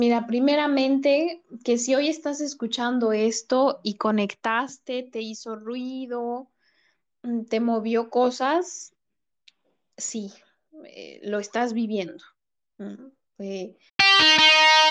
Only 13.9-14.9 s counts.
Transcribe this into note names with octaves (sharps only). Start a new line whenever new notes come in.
G4
D#4
D#4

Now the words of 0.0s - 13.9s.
mira, primeramente, que si hoy estás escuchando esto y conectaste, te hizo ruido, mm, te movió cosas, sí, eh, lo estás viviendo. Eh,